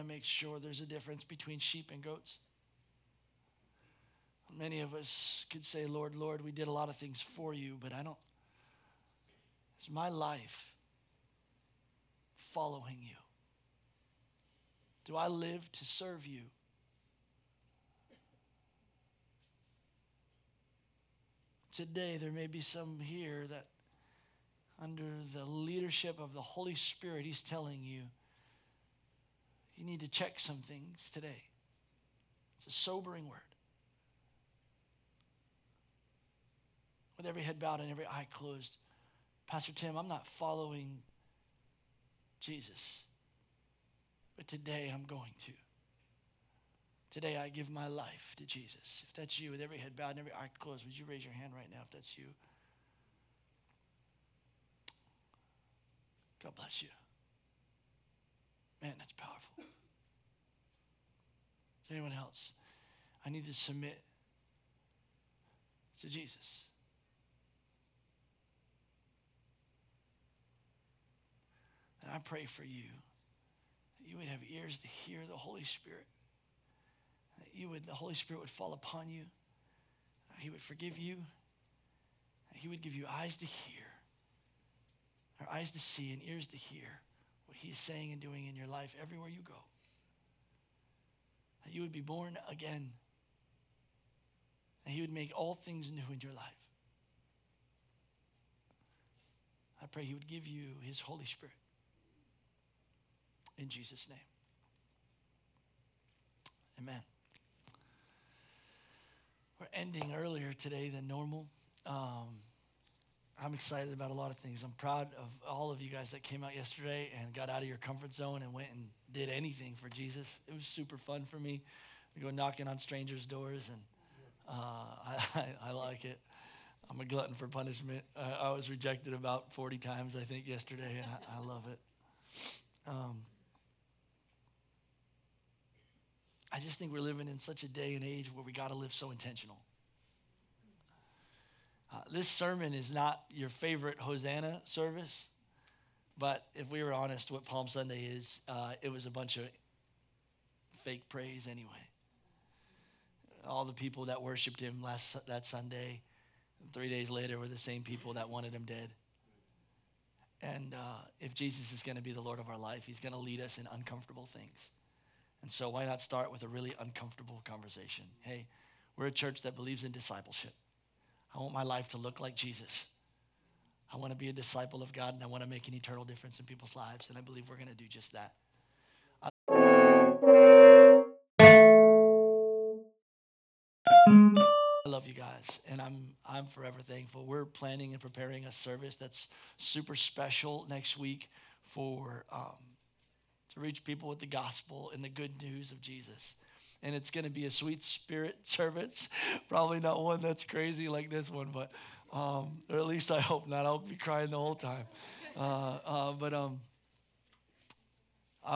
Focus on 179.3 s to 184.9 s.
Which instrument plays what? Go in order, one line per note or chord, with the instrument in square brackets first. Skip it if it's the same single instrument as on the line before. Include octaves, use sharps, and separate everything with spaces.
[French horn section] B2 E3 C4 A4 C#5
C4 A#4 C#5
[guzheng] A3
[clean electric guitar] F5
G#3
D5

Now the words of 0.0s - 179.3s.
make sure there's a difference between sheep and goats. Many of us could say, Lord, Lord, we did a lot of things for you, but I don't. Is my life following you? Do I live to serve you? Today, there may be some here that, under the leadership of the Holy Spirit, He's telling you, you need to check some things today. It's a sobering word. With every head bowed and every eye closed, Pastor Tim, I'm not following Jesus. But today I'm going to. Today I give my life to Jesus. If that's you, with every head bowed and every eye closed, would you raise your hand right now if that's you? God bless you. Man, that's powerful. Is anyone else? I need to submit to Jesus. And I pray for you that you would have ears to hear the Holy Spirit. That you would, the Holy Spirit would fall upon you. He would forgive you. He would give you eyes to hear, or eyes to see, and ears to hear what He is saying and doing in your life everywhere you go. That you would be born again. And He would make all things new in your life. I pray He would give you His Holy Spirit in Jesus' name. Amen. We're ending earlier today than normal. Um, I'm excited about a lot of things. I'm proud of all of you guys that came out yesterday and got out of your comfort zone and went and did anything for Jesus. It was super fun for me to go knocking on strangers' doors, and uh, I, I, like it. I'm a glutton for punishment. Uh, I was rejected about 40 times, I think, yesterday, and I, I love it. Um, I just think we're living in such a day and age where we got to live so intentional. Uh, this sermon is not your favorite Hosanna service, but if we were honest, what Palm Sunday is, uh, it was a bunch of fake praise anyway. All the people that worshiped him last that Sunday, three days later, were the same people that wanted him dead. And uh, if Jesus is going to be the Lord of our life, he's going to lead us in uncomfortable things. And so, why not start with a really uncomfortable conversation? Hey, we're a church that believes in discipleship. I want my life to look like Jesus. I want to be a disciple of God and I want to make an eternal difference in people's lives. And I believe we're going to do just that. I